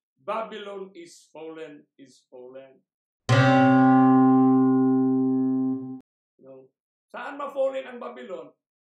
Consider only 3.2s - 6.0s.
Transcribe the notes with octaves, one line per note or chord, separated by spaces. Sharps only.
C3 C#4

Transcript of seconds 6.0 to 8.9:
Know? Saan ma-fallen ang Babylon?